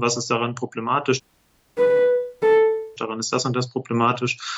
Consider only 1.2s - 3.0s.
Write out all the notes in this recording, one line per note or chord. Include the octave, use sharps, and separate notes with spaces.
B4
A4